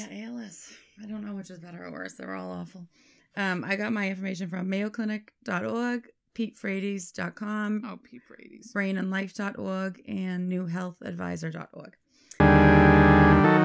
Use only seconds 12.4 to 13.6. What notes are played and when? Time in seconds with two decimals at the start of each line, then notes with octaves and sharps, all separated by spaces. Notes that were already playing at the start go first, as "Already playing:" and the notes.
Already playing: D#2 D3 G3 G#4
13.44 D#3 F#3 A4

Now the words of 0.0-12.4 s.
Yeah, ALS. I don't know which is better or worse. They're all awful. Um, I got my information from mayoclinic.org, petefrates.com, Oh, P. Frates. brainandlife.org, and newhealthadvisor.org.